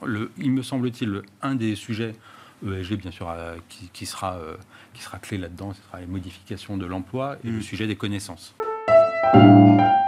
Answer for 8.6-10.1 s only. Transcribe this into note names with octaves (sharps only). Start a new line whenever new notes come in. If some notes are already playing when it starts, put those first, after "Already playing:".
Already playing: A4
E5
G5
A2 G3 D4 G4 F5
G5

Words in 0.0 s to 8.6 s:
Le, il me semble-t-il, un des sujets ESG, bien sûr, euh, qui, sera, qui sera clé là-dedans, ce sera les modifications de l'emploi et le mm. sujet des connaissances.